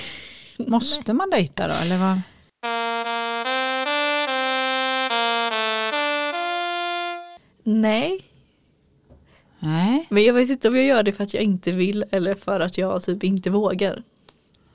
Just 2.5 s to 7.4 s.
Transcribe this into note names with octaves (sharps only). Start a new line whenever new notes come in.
A#3
A#3
C4
D4
C4
A#3
A3
D4
F4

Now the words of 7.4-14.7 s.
Nej. Nej. Men jag vet inte om jag gör det för att jag inte vill eller för att jag typ inte vågar.